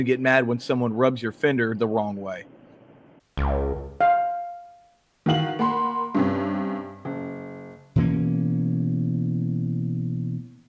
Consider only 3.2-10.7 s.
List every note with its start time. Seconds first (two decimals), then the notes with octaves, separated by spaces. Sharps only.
3.37 C#2
4.01 F5
5.26 D#3 E3 F#4 F5 F#7
5.59 A#3 F#5 B5 C6
6.15 G2 C3 C#4
7.05 F#1
7.96 B2 E3 A#3 C#4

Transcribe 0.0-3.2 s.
get mad when someone rubs your fender the wrong way.